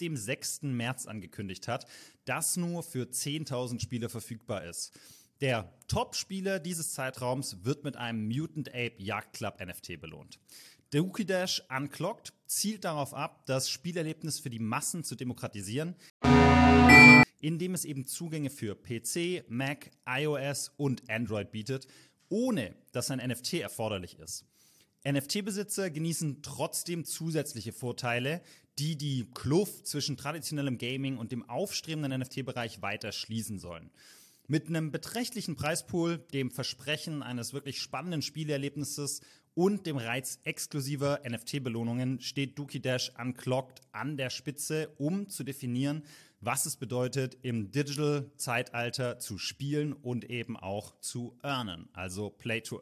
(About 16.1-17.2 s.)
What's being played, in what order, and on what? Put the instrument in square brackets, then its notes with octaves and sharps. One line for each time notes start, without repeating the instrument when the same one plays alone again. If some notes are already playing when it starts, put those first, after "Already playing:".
[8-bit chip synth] E2 C#3 [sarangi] B3
[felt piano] B2 D3 [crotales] B6 D7